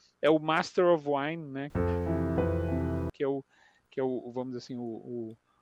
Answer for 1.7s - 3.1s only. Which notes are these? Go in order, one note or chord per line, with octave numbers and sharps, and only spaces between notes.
F2 A4
C3 E3
F2 B4
C3 E3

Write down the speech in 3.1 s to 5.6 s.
que é o, que é o vamos dizer assim, o,